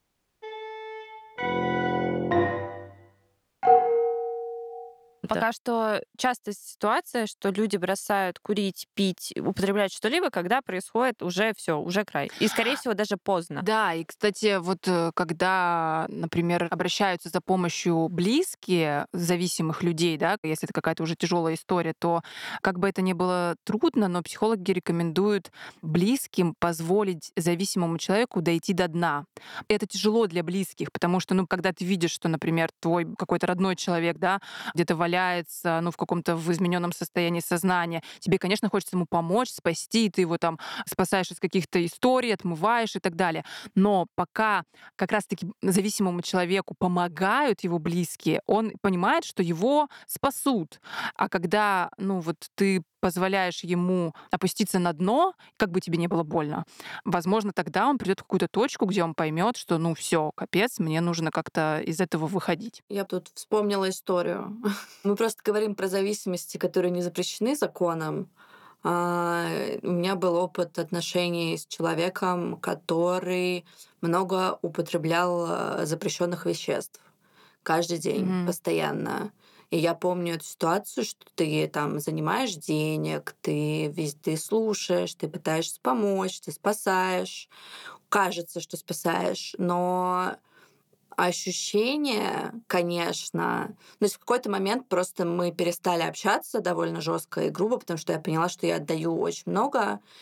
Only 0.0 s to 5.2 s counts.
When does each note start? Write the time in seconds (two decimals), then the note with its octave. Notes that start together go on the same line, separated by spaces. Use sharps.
0.43 A4
1.38 F1 B4 F#5
2.31 G2 F4 B4 A#6
3.63 A#4 F#5 G5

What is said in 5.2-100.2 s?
А пока что часто ситуация, что люди бросают курить, пить, употреблять что-либо, когда происходит уже все, уже край. И, скорее всего, даже поздно. Да, и, кстати, вот э, когда, например, обращаются за помощью близкие зависимых людей, да, если это какая-то уже тяжелая история, то как бы это ни было трудно, но психологи рекомендуют близким позволить зависимому человеку дойти до дна. Это тяжело для близких, потому что, ну, когда ты видишь, что, например, твой какой-то родной человек, да, где-то валяется, ну, в каком-то в измененном состоянии сознания, тебе, конечно, хочется ему помочь, спасти, ты его там спасаешь из каких-то историй, отмываешь и так далее. Но пока как раз-таки зависимому человеку помогают его близкие, он понимает, что его спасут. А когда, ну, вот ты позволяешь ему опуститься на дно, как бы тебе не было больно, возможно, тогда он придет в какую-то точку, где он поймет, что ну все, капец, мне нужно как-то из этого выходить. Я тут вспомнила историю. Мы просто говорим про зависимости, которые не запрещены законом. А, у меня был опыт отношений с человеком, который много употреблял э, запрещенных веществ каждый день, mm-hmm. постоянно. И я помню эту ситуацию, что ты там занимаешь денег, ты везде слушаешь, ты пытаешься помочь, ты спасаешь. Кажется, что спасаешь, но ощущение, конечно. То есть в какой-то момент просто мы перестали общаться довольно жестко и грубо, потому что я поняла, что я отдаю очень много,